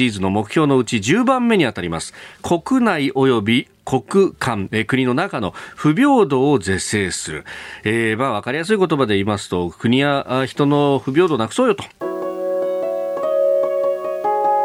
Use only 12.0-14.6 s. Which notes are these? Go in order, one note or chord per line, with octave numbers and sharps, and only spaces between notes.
F#3 B3 E4 C#5
C#5
F#5
E5
C#5
D#5
C#5
C#5
D#5
G#4
G#4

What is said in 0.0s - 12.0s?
の目標のうち10番目にあたります。国内及び国間、国の中の不平等を是正する。えー、まあ、わかりやすい言葉で言いますと、国や人の不平等をなくそうよと